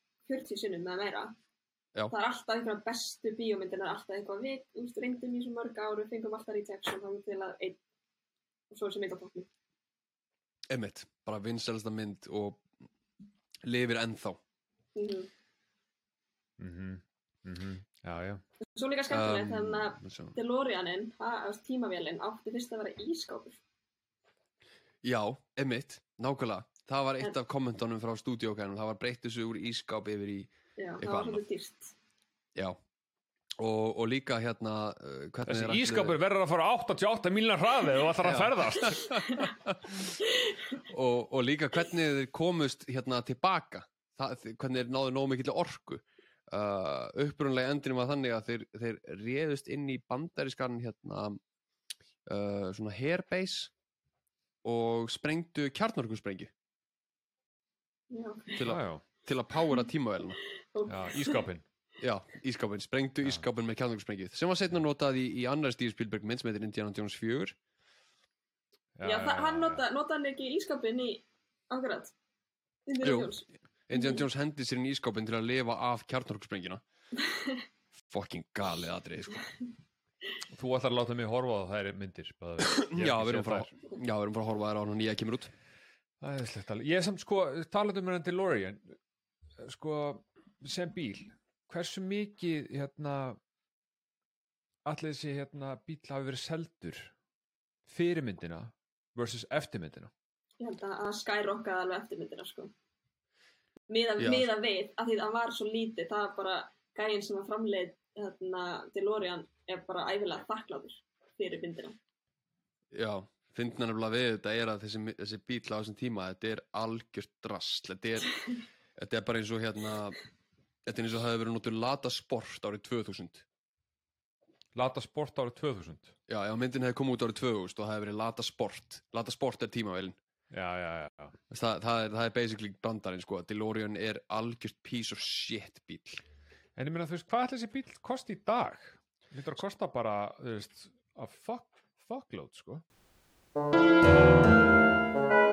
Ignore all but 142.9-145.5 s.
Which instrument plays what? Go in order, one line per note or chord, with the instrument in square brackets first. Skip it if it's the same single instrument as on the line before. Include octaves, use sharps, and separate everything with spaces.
[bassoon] D3
[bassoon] F3 [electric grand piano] E4 [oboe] F5
[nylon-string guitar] E2 D3 D#4 [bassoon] B2
[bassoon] D#2 [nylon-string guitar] A3 [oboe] F5
[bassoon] C#3
[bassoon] G#3 [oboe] B4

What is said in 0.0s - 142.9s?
40 sinnum með meira. Já. það er alltaf einhverja bestu bíómyndin er alltaf eitthvað við úst, reyndum í svo mörg áru fengum alltaf rejection þá til að einn. Og svo er þessi mynd á toppnum. Einmitt, bara vinselsta mynd og lifir ennþá. Mm mm -hmm. Já, já Svo líka skemmtilegt Um, þannig að svo. DeLoreanin, tímavélinn átti fyrst að vera ískápur Já, emitt, nákvæmlega Það var eitt af kommentunum frá stúdíókænum Það var breytt þessu úr ískáp yfir í Já, það Eitthvað var annað. svolítið dýrt Já Og, og líka hérna uh, hvernig Þessi ískapur verður að fara á 88 miljonar hraði og ætlar að Já. ferðast og, og líka hvernig þeir komust hérna tilbaka það, Hvernig þeir náðu nógu mikill orku uh, Upprunlega endinum var þannig að þeir, þeir réðust inn í bandarískan hérna uh, svona hairbase og sprengdu kjarnorkusprengju Já, til, Já, já, til að powera tímavélina já, ískápin Já, ískápin, sprengdu ískápin með kjarnorkusprengju sem var setna notað í, í annar Steve Spielberg mynd sem heitir Indiana Jones 4 já, það, hann nota, nota hann ekki ískapin í akkurat. Indiana Jú. Jones Indiana Jones hendi sér inn í ískápin til að lifa af kjarnorkusprengjuna fucking galið atrið sko. Þú ætlar að láta mig horfa á þær myndir já, við erum frá já, við erum frá að horfa þær á hann og nýja kemur út Æðislegt alveg. Ég er samt sko, talandi um henni DeLorean, sko, sem bíl, hversu mikið, hérna, allir þessi, hérna, bíl hafi verið seldur fyrirmyndina versus eftirmyndina. ég held að að skyrockaði alveg eftirmyndina sko miða, Já. miða við að því að hann var svo lítið það er bara gæinn sem að framleið hérna, DeLorean er bara æfilega þakklátur fyrir myndina já, fyndna nefnilega við þetta er að þessi, þessi bíl á þessum tíma þetta er algjört drasl þetta er, þetta er bara eins og hérna þetta er eins og það hefur verið notur lata sport árið 2000 Lata sport árið 2000. já, ef myndin hefði komið út árið 2000 og það hefði verið lata sport lata sport er tímavélin Já, já, já, það, það, er, það er basically brandarinn sko DeLorean er algjört piece of shit bíl En ég meina, þú veist, hvað ætli þessi bíl kosti í dag? Þetta að kosta bara, þú veist, að fuck, fuckload, sko.